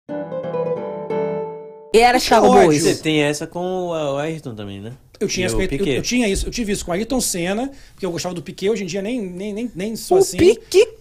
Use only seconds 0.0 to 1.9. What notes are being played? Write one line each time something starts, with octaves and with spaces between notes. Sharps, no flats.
F#2 E3 G3 D4
C5
F#2 E3 G3 C5
B4
B4
F#2 E3 G3 A4
F#2 E3 G3 A4